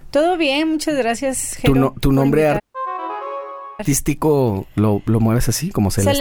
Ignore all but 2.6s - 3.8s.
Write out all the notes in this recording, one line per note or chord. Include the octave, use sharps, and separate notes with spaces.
C5
F#4
E4
G#4
C#5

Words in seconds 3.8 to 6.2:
artístico lo, lo mueves así, como Celeste?